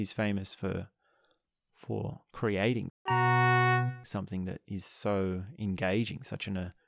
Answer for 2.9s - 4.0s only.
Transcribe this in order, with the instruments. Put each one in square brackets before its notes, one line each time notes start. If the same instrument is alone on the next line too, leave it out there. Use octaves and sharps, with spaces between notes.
[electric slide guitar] B2 A#5 [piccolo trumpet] F#4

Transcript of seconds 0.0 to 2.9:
he's famous for for creating